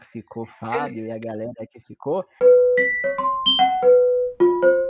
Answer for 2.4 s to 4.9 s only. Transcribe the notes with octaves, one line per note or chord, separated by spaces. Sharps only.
B4
B6
C#5
C6
G7
F#5
B4
F4
C5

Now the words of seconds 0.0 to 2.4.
que ficou, Fábio e a galera que ficou,